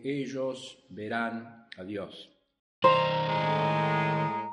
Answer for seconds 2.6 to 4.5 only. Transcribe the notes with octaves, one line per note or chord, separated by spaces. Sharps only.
D#3 C5 D5 D#5 A#5
A2 G#3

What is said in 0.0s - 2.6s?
ellos verán a Dios.